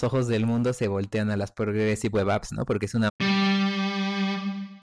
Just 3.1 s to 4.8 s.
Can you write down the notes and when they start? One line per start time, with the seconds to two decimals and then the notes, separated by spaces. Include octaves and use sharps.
3.21 G3